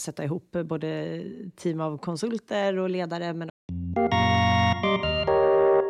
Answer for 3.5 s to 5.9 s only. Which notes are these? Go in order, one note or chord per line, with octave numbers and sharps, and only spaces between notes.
F2
A#3 G4 F5
F#2 A#2 F5 A#5 C#6 A#6
G3 D#5 C6 D6
D#2 D#5 F6
G4 A#4 C#5 D#5